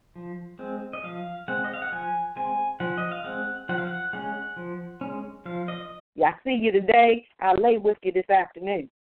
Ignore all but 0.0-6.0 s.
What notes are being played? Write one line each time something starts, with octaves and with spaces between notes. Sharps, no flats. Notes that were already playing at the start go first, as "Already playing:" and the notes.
F3
G#3 C4
D#5
F3 F5
G#3 C4 F#5
D#5
F5
F#5
F3 G#5
G#3 C4 G#5
F3 F#5
D#5
F5
G#3 C4 F#5
F3 F#5
F5
F#5
G#3 C#4 F#5
F3
G#3 C#4
F3 F5
D#5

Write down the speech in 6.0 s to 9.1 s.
Yeah, I see you today. I'll lay with you this afternoon.